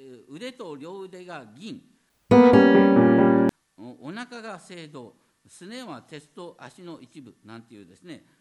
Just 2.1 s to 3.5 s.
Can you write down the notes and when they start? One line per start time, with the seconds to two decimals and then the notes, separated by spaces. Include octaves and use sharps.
2.31 A#3 B3
2.53 G3 C#4
2.75 G3
2.96 A#2
3.18 G3